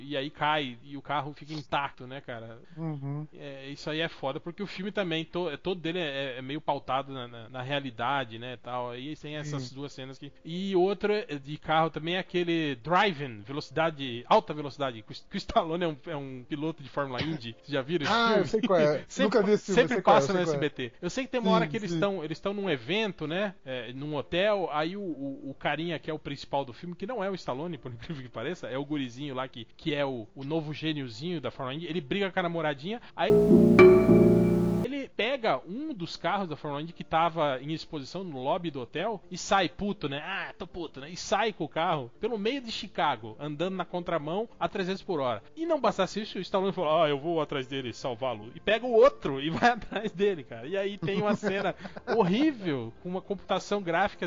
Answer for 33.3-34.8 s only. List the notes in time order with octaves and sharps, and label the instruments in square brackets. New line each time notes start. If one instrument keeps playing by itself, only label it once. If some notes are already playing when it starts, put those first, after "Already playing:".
Already playing: [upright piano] A#1 [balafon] G#4
[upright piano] A#2 F3 G#3
[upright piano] A#1 [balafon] F#4
[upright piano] A#2 F3 G#3